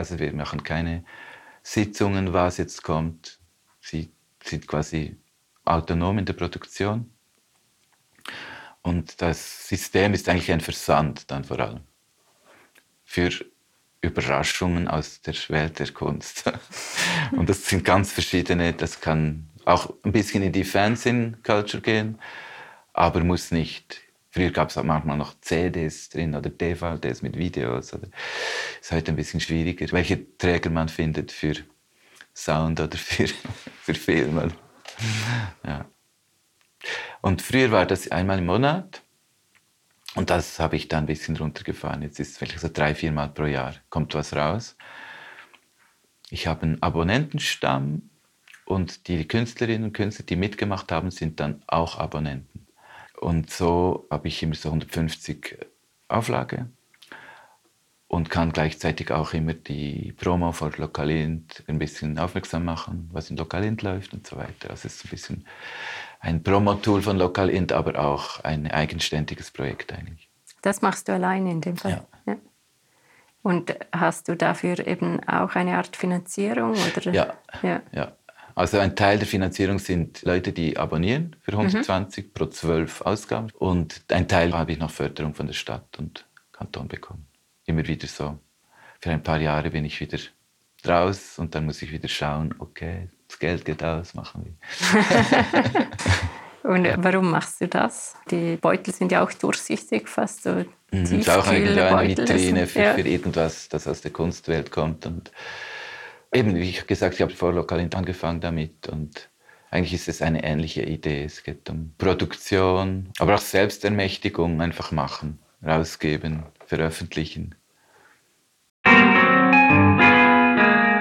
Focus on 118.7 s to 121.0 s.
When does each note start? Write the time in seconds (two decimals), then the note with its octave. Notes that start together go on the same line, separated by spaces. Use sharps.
118.86 G3 A#3 B3 F#4 A#4 C5
119.15 F#3 C4 F#4
119.53 G#5
119.70 G2 D3
119.98 B3 F4 G#4 B4
120.57 G#3 A#3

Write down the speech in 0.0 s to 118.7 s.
Also wir machen keine Sitzungen, was jetzt kommt. Sie sind quasi autonom in der Produktion. Und das System ist eigentlich ein Versand dann vor allem. Für Überraschungen aus der Welt der Kunst. Und das sind ganz verschiedene, das kann auch ein bisschen in die Fernsehen-Culture gehen, aber muss nicht. Früher gab es manchmal noch CDs drin oder DVDs mit Videos. Oder ist heute ein bisschen schwieriger, welche Träger man findet für Sound oder für, für Film. Ja. Und früher war das einmal im Monat und das habe ich dann ein bisschen runtergefahren. Jetzt ist es vielleicht so drei, vier Mal pro Jahr kommt was raus. Ich habe einen Abonnentenstamm und die Künstlerinnen und Künstler, die mitgemacht haben, sind dann auch Abonnenten. Und so habe ich immer so 150 Auflage und kann gleichzeitig auch immer die Promo für Lokalint ein bisschen aufmerksam machen, was in Lokalint läuft und so weiter. Also es ist ein bisschen ein Promo-Tool von Lokalint, aber auch ein eigenständiges Projekt eigentlich. Das machst du alleine in dem Fall? Ja. ja. Und hast du dafür eben auch eine Art Finanzierung? Oder? Ja. ja. ja. Also ein Teil der Finanzierung sind Leute, die abonnieren für 120 mhm. pro 12 Ausgaben. Und ein Teil habe ich noch Förderung von der Stadt und Kanton bekommen. Immer wieder so. Für ein paar Jahre bin ich wieder raus und dann muss ich wieder schauen, okay, das Geld geht aus, machen wir. und warum machst du das? Die Beutel sind ja auch durchsichtig, fast so mhm, Das ist auch eine, eine Vitrine für, ja. für, irgendwas, das aus der Kunstwelt kommt. Und eben, wie ich gesagt ich habe vor lokal angefangen damit und eigentlich ist es eine ähnliche Idee. Es geht um Produktion, aber auch Selbstermächtigung, einfach machen, rausgeben, veröffentlichen